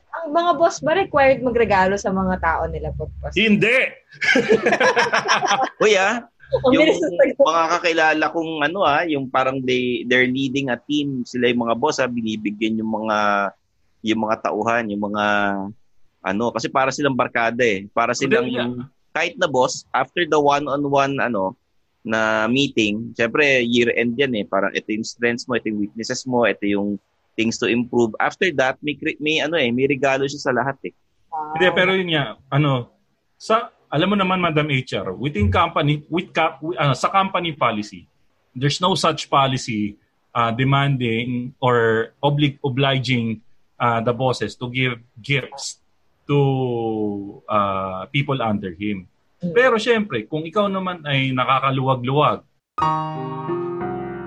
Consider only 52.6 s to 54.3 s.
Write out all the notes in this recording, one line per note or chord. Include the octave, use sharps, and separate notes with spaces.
D#6
D#3 A#5 C#6
C3
F3
C2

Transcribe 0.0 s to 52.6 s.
Ang mga boss ba required magregalo sa mga tao nila pagpas? Hindi! Uy ah, yung mga kakilala kong ano ah, yung parang they, they're leading a team, sila yung mga boss ah, binibigyan yung mga yung mga tauhan, yung mga ano, kasi para silang barkada eh. Para silang Hindi, kahit na boss, after the one-on-one ano, na meeting, syempre year-end yan eh. Parang ito yung strengths mo, ito yung weaknesses mo, ito yung things to improve. After that, may, may ano eh, may regalo siya sa lahat eh. Hindi, pero yun nga, ano, sa, alam mo naman, Madam HR, within company, with, ano, sa company policy, there's no such policy uh, demanding or oblig, obliging uh, the bosses to give gifts to uh, people under him. Pero syempre, kung ikaw naman ay nakakaluwag-luwag